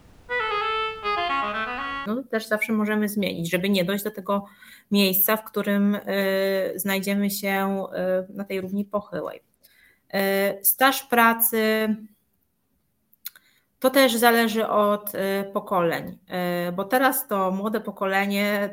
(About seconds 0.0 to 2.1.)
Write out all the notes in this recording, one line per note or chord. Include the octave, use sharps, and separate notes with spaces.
B4
A4
G#4
A4
G#4
F4
C#4
G#3
A3
B3
C#4